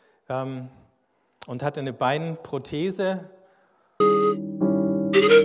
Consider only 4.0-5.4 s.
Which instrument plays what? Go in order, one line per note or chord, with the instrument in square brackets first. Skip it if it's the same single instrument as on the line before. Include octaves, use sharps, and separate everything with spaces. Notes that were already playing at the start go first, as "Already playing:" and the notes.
Already playing: [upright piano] D#3 G3 C#4 E4 [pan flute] G#4
[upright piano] D#3 G3 C#4 E4
[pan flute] G4
G#4
A#4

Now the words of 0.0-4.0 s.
ähm, und hatte eine Beinprothese.